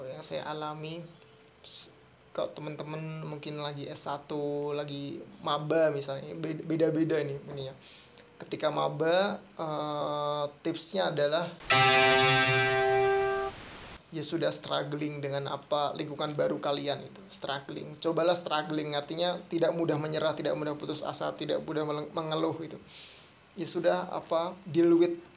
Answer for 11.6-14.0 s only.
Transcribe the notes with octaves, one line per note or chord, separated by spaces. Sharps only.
G4 E5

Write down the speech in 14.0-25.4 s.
ya sudah struggling dengan apa lingkungan baru kalian itu struggling. Cobalah struggling artinya tidak mudah menyerah tidak mudah putus asa tidak mudah mengeluh itu ya sudah apa deal with